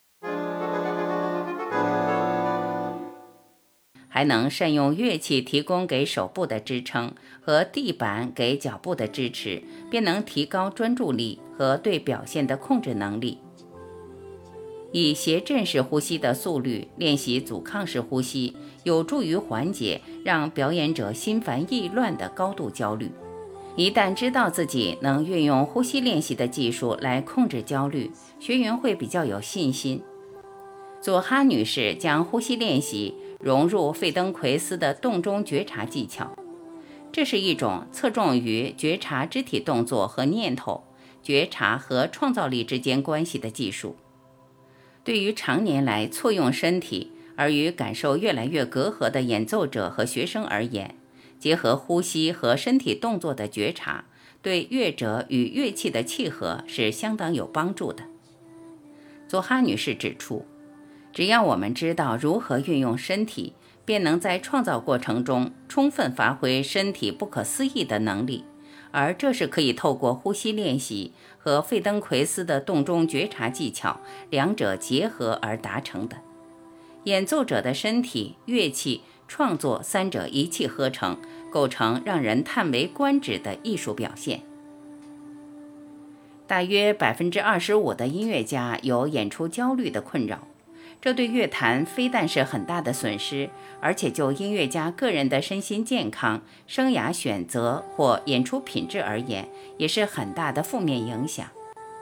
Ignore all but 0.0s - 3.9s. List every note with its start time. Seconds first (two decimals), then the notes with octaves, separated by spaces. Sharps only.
0.23 F3 G#3 D4 F4 G#4
0.60 F#4 A4
0.72 G#4 B4
0.84 D5 F#5
0.97 F4 G#4
1.09 F#4
1.21 F#4
1.33 F4
1.46 F4
1.58 F#4 A4
1.71 A2 F3 B3 D4 G#4 B4
2.07 A4 C#5
2.44 B4 D5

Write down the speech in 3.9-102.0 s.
还能善用乐器提供给手部的支撑和地板给脚部的支持，便能提高专注力和对表现的控制能力。以斜振式呼吸的速率练习阻抗式呼吸，有助于缓解让表演者心烦意乱的高度焦虑。一旦知道自己能运用呼吸练习的技术来控制焦虑，学员会比较有信心。佐哈女士将呼吸练习。融入费登奎斯的动中觉察技巧，这是一种侧重于觉察肢体动作和念头、觉察和创造力之间关系的技术。对于常年来错用身体而与感受越来越隔阂的演奏者和学生而言，结合呼吸和身体动作的觉察，对乐者与乐器的契合是相当有帮助的。佐哈女士指出，只要我们知道如何运用身体，便能在创造过程中充分发挥身体不可思议的能力，而这是可以透过呼吸练习和费登奎斯的洞中觉察技巧两者结合而达成的。演奏者的身体、乐器、创作三者一气呵成，构成让人叹为观止的艺术表现。大约百分之二十五的音乐家有演出焦虑的困扰，这对乐坛非但是很大的损失，而且就音乐家个人的身心健康、生涯选择或演出品质而言，也是很大的负面影响。